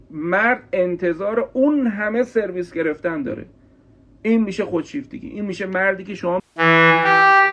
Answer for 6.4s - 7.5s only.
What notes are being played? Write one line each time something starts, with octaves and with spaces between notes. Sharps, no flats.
E3
G4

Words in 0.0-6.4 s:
مرد انتظار اون همه سرویس گرفتن داره. این میشه خودشیفتگی این میشه مردی که شما